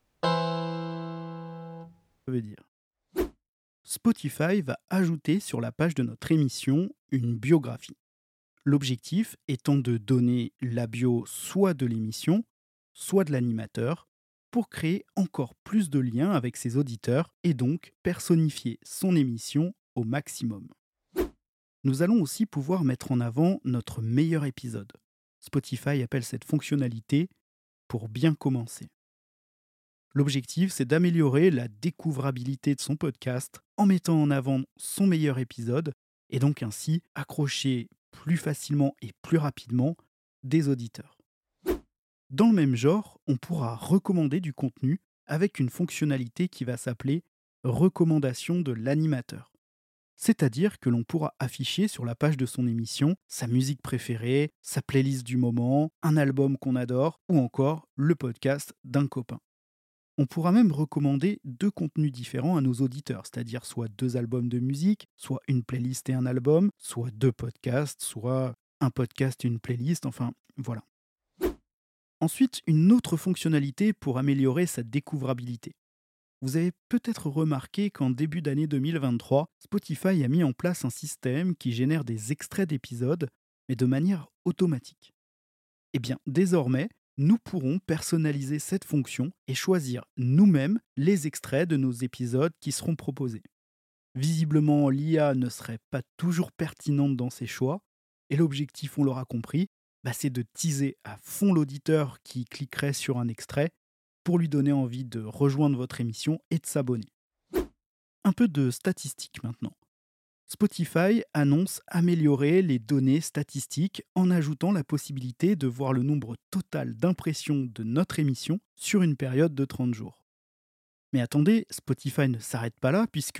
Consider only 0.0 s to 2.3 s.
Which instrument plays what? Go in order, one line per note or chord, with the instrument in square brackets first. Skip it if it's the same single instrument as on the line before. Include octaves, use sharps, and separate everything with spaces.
[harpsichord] E3 E4 C5